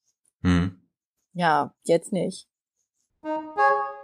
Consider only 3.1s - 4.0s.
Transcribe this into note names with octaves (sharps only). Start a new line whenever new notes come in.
D#4
G#4 C#5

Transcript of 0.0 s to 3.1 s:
Hm. Ja, jetzt nicht.